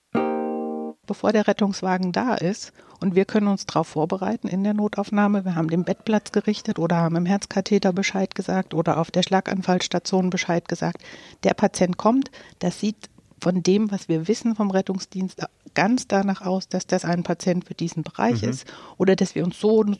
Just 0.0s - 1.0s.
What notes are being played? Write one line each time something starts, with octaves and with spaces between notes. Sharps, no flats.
A#3 D#4 G4 C5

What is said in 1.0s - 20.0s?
bevor der Rettungswagen da ist. Und wir können uns darauf vorbereiten in der Notaufnahme. Wir haben den Bettplatz gerichtet oder haben im Herzkatheter Bescheid gesagt oder auf der Schlaganfallstation Bescheid gesagt. Der Patient kommt, das sieht von dem, was wir wissen vom Rettungsdienst, ganz danach aus, dass das ein Patient für diesen Bereich mhm. ist oder dass wir uns so und